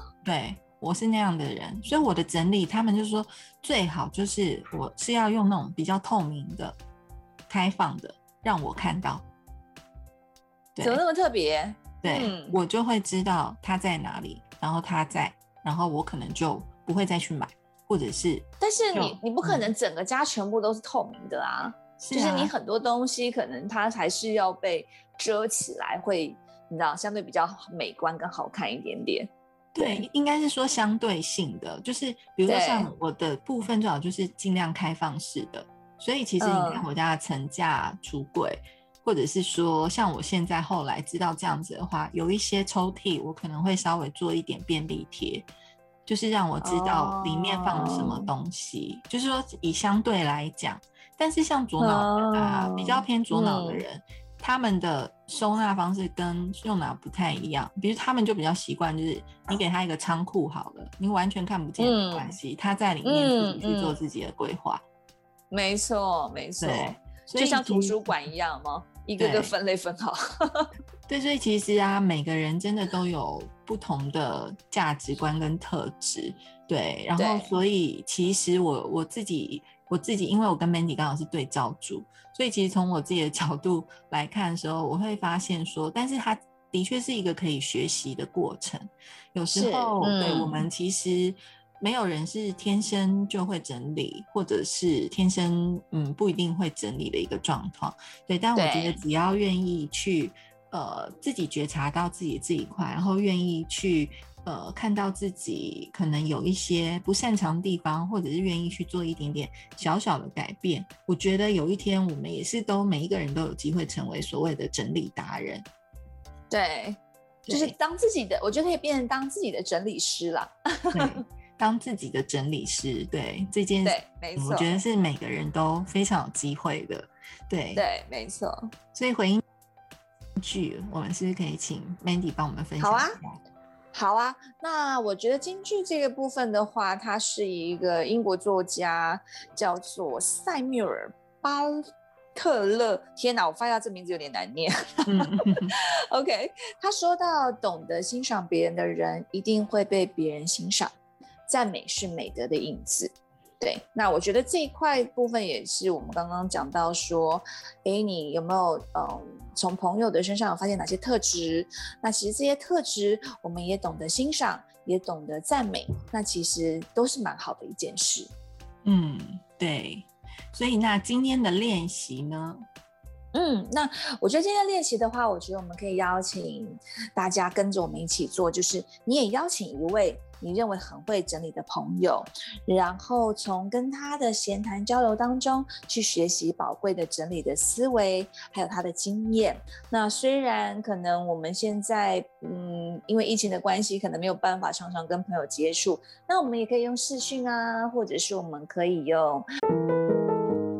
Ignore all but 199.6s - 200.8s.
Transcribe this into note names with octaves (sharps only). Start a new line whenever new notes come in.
A4
E3 A#4
B4
G#3 A#4
A4
G#2 A#4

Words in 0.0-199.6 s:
对我是那样的人，所以我的整理，他们就说最好就是我是要用那种比较透明的、开放的，让我看到。怎么那么特别？对我就会知道它在哪里，然后它在，然后我可能就不会再去买，或者是，但是你你不可能整个家全部都是透明的啊，就是你很多东西可能它还是要被遮起来，会你知道相对比较美观跟好看一点点。对，应该是说相对性的，就是比如说像我的部分最好就是尽量开放式的，所以其实你看我家的层架、橱柜。或者是说，像我现在后来知道这样子的话，有一些抽屉我可能会稍微做一点便利贴，就是让我知道里面放了什么东西。就是说，以相对来讲，但是像左脑啊，比较偏左脑的人，他们的收纳方式跟右脑不太一样。比如他们就比较习惯，就是你给他一个仓库好了，你完全看不见没关系，他在里面自己去做自己的规划。没错，没错，就像图书馆一样吗？一个个分类分好，对，所以其实啊，每个人真的都有不同的价值观跟特质，对，然后所以其实我我自己我自己，因为我跟 Mandy 刚好是对照组，所以其实从我自己的角度来看的时候，我会发现说，但是他的确是一个可以学习的过程，有时候对我们其实。没有人是天生就会整理，或者是天生嗯不一定会整理的一个状况。对，但我觉得只要愿意去呃自己觉察到自己这一块，然后愿意去呃看到自己可能有一些不擅长的地方，或者是愿意去做一点点小小的改变，我觉得有一天我们也是都每一个人都有机会成为所谓的整理达人。对，就是当自己的，我觉得可以变成当自己的整理师了。当自己的整理师，对这件，对，没错，我觉得是每个人都非常有机会的，对，对，没错。所以回应 句，我们是不是可以请 Mandy 帮我们分享？好啊，好啊。那我觉得京剧这个部分的话，它是一个英国作家叫做塞缪尔巴特勒。天哪，我发现这名字有点难念。OK，他说到，懂得欣赏别人的人，一定会被别人欣赏。赞美是美德的影子，对。那我觉得这一块部分也是我们刚刚讲到说，诶，你有没有嗯，从朋友的身上发现哪些特质？那其实这些特质，我们也懂得欣赏，也懂得赞美，那其实都是蛮好的一件事。嗯，对。所以那今天的练习呢？嗯，那我觉得今天练习的话，我觉得我们可以邀请大家跟着我们一起做，就是你也邀请一位。你认为很会整理的朋友，然后从跟他的闲谈交流当中去学习宝贵的整理的思维，还有他的经验。那虽然可能我们现在嗯，因为疫情的关系，可能没有办法常常跟朋友接触，那我们也可以用视讯啊，或者是我们可以用